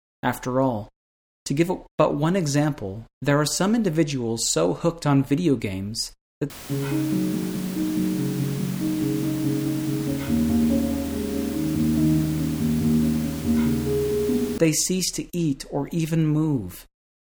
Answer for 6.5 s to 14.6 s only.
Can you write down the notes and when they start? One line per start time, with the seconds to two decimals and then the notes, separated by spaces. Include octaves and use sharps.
6.69 C#3
6.91 D#4
7.12 F#3
7.33 F#3
7.55 F#3
7.76 D#4
7.97 F#3
8.18 C#3
8.38 C#3
8.59 F#3
8.81 D#4
9.02 C#3
9.23 D#4
9.44 C#3
9.65 D#4
9.86 C#3
10.07 C#4
10.28 D#2
10.49 D#2
10.70 C#4
10.91 C#4
11.12 G#3
11.33 C#4
11.54 D#3
11.75 D#2
11.97 D#3
12.17 D#3
12.39 C#4
12.59 D#2
12.80 D#2
13.01 C#4
13.24 C#4
13.44 D#2
13.64 C#3
13.86 G#4
14.08 G#4
14.29 B3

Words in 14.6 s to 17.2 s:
they cease to eat or even move.